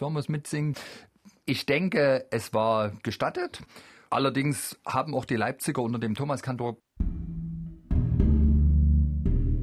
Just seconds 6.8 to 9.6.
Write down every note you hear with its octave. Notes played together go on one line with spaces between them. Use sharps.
E3
E2 B2
D2 F3
D#1